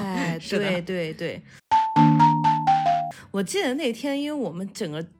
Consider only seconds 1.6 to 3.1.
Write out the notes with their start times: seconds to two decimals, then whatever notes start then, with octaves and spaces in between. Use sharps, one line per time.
1.71 A5
1.96 D#3 A#3 D4 A5
2.20 A#5
2.44 A5
2.67 G5
2.86 F5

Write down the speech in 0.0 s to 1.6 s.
哎，对对对，